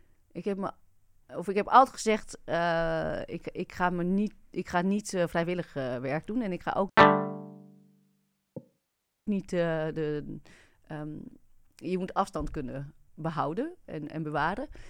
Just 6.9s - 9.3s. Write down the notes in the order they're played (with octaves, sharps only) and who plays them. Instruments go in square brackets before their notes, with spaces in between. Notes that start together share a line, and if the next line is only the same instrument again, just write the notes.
[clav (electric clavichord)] D3 G3 A3